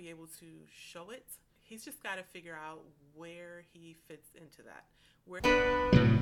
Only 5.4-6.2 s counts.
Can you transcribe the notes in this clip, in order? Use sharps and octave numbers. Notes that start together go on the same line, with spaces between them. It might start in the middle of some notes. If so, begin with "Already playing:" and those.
B3 D4 B4
A2 C3 F#3